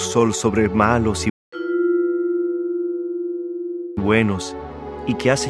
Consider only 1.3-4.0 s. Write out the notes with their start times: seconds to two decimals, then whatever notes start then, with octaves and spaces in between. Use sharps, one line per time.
1.52 E4 F4 B4